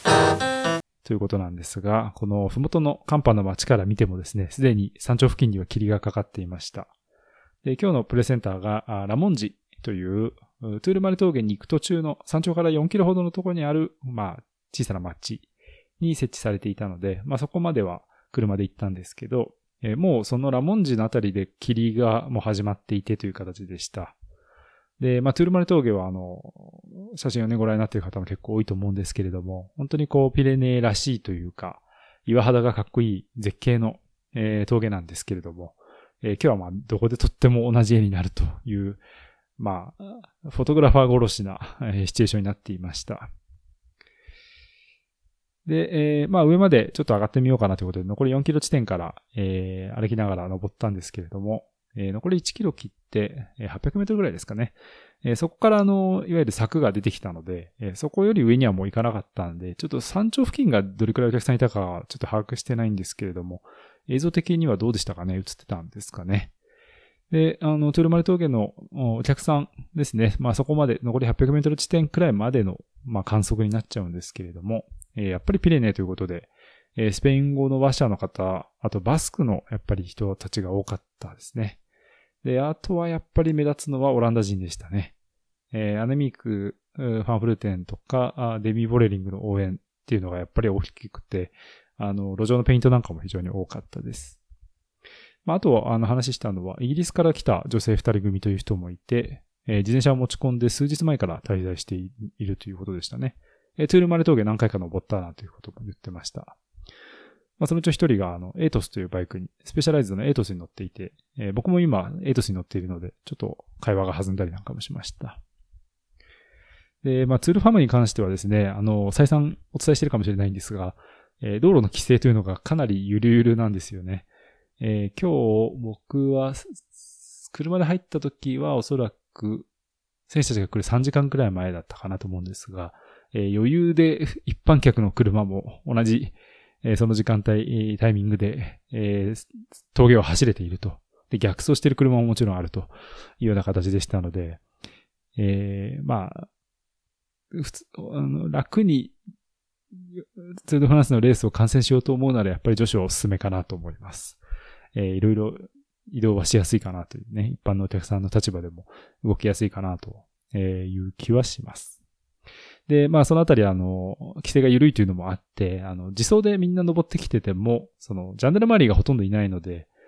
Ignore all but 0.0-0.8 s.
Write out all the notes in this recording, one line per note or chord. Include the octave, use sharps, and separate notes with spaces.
E2 G2 D#3 E4 D#5 D#6
C4
E3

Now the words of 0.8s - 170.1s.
ということなんですが、このふもとの寒波の街から見てもですね、すでに山頂付近には霧がかかっていました。で、今日のプレゼンターが、ラモンジという、トゥールマレ峠に行く途中の山頂から4キロほどのところにある、まあ、小さな町に設置されていたので、まあそこまでは車で行ったんですけど、えー、もうそのラモンジのあたりで霧がもう始まっていてという形でした。で、まあ、トゥルマレ峠はあの、写真をね、ご覧になっている方も結構多いと思うんですけれども、本当にこう、ピレネーらしいというか、岩肌がかっこいい絶景の、えー、峠なんですけれども、えー、今日はまあ、どこで撮っても同じ絵になるという、まあ、フォトグラファー殺しな、えー、シチュエーションになっていました。で、えー、まあ上までちょっと上がってみようかなということで、残り4キロ地点から、えー、歩きながら登ったんですけれども、えー、残り1キロ切って、えー、800メートルぐらいですかね。えー、そこからあの、いわゆる柵が出てきたので、えー、そこより上にはもう行かなかったんで、ちょっと山頂付近がどれくらいお客さんいたかちょっと把握してないんですけれども、映像的にはどうでしたかね？映ってたんですかね？で、あの、トゥルマル峠のお客さんですね。まあそこまで、残り800メートル地点くらいまでの、まあ観測になっちゃうんですけれども、えー、やっぱりピレネということで、えー、スペイン語の話者の方、あとバスクのやっぱり人たちが多かったですね。で、あとはやっぱり目立つのはオランダ人でしたね。えー、アネミーク、ファンフルテンとか、デミー・ボレリングの応援っていうのがやっぱり大きくて、あの、路上のペイントなんかも非常に多かったです。まあ、あと、あの話したのは、イギリスから来た女性二人組という人もいて、えー、自転車を持ち込んで数日前から滞在しているということでしたね。えー、トゥールマレ峠何回か登ったなということも言ってました。まあ、そのうち一人が、あの、エートスというバイクに、スペシャライズドのエートスに乗っていて、えー、僕も今、エートスに乗っているので、ちょっと会話が弾んだりなんかもしました。で、まあ、ツールファームに関してはですね、あの、再三お伝えしてるかもしれないんですが、えー、道路の規制というのがかなりゆるゆるなんですよね。えー、今日、僕は、車で入った時はおそらく、選手たちが来る3時間くらい前だったかなと思うんですが、えー、余裕で一般客の車も同じえー、その時間帯、タイミングで、えー、峠を走れていると。で、逆走している車ももちろんあるというような形でしたので、えー、まあ、普通、あの、楽に、ツール・フランスのレースを観戦しようと思うなら、やっぱり女子はおすすめかなと思います。えー、いろいろ移動はしやすいかなというね、一般のお客さんの立場でも動きやすいかなという気はします。で、まあそのあたりあの、規制が緩いというのもあって、あの、自走でみんな登ってきてても、その、ジャンネル周りがほとんどいないので、